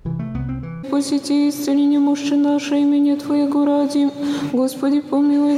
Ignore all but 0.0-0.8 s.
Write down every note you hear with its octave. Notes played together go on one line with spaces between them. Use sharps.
C3 E3
A3
C2 B3
C4
E3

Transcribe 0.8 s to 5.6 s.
посети, исцели немощи наше, имени Твоего ради. Господи, помилуй,